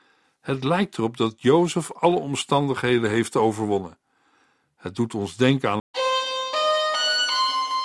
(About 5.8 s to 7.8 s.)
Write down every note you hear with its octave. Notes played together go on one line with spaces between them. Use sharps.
C5
D#5
F#6
C6